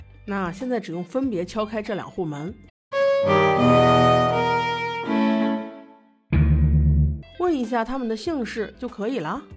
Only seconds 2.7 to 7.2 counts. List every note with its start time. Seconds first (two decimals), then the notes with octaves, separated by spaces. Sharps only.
2.93 C#5
3.23 G2 D#3 G4
3.58 E2 B2 D#5
4.34 A#4
5.06 A3 C#4 E4
6.33 D2 D#3 E3